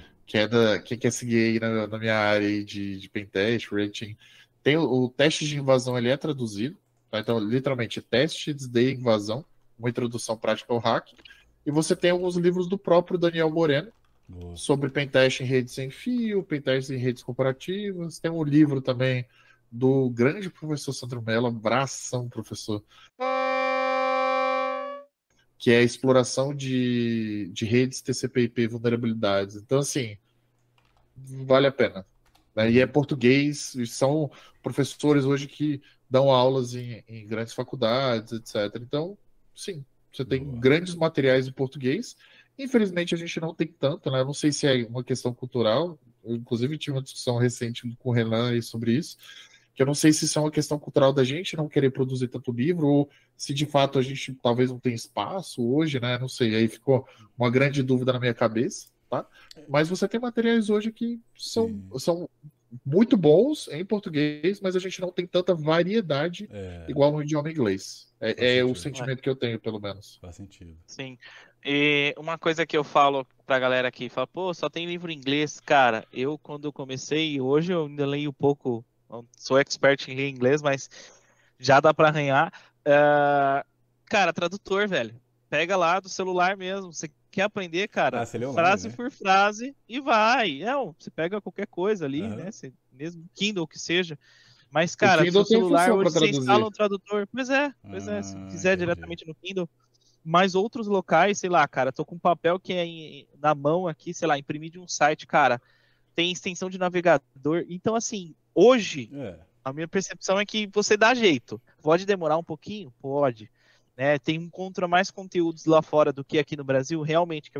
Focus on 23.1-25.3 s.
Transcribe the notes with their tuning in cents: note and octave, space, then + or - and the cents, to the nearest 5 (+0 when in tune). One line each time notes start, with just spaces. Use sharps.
C4 +0 C#5 +40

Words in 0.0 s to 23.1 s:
que é da, quem quer seguir aí na, na minha área de, de pentest, rating, tem o, o, teste de invasão, ele é traduzido? Então, literalmente, testes de invasão, uma introdução prática ao hack, e você tem alguns livros do próprio Daniel Moreno, Boa. sobre pentest em redes sem fio, pentest em redes comparativas, tem um livro também do grande professor Sandro Mello, abração, professor,